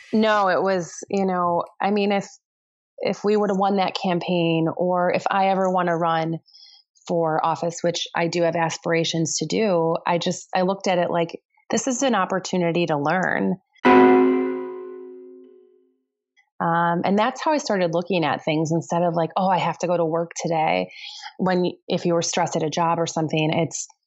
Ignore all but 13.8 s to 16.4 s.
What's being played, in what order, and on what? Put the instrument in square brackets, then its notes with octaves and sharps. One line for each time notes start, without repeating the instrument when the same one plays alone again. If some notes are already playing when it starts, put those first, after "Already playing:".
[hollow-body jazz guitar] C4 F#4 G#4 B5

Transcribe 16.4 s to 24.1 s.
Um, and that's how I started looking at things instead of like, oh, I have to go to work today. When, if you were stressed at a job or something, it's